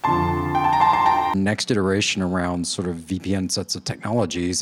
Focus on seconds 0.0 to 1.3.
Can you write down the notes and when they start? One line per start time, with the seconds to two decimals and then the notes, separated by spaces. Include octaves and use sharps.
0.04 F2 D3 F3 A5 C6
0.55 G5
0.64 A5
0.73 A#5
0.80 A5 C6
0.93 A5 C6
1.06 G5 A#5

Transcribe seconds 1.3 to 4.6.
next iteration around sort of VPN sets of technologies.